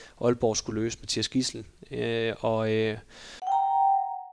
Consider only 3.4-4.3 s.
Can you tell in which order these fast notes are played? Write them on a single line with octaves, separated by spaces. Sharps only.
F#5 G5 A#5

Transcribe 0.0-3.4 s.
Aalborg skulle løse Mathias Gissel, øh, og, øh,